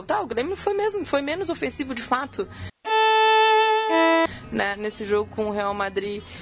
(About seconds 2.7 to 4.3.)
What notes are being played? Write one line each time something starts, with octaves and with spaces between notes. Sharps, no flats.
A4
E4